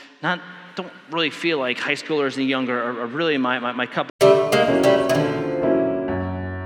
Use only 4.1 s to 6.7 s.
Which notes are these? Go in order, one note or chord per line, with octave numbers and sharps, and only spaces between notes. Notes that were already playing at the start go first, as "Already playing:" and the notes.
D3 G3 A3
G#3 A#3
F#3 A#3 C#4 E4
G3 A3
E3
D3 F3
F#3 A#3 C#4 E4
F#2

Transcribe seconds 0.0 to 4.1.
Not, don't really feel like high schoolers and younger are, are really my, my, my cup